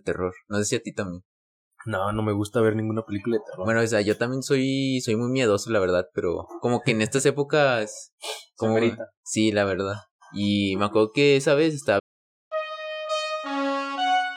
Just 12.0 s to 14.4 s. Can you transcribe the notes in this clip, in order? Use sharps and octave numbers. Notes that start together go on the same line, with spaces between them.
D#5
D#5
C#4
F#5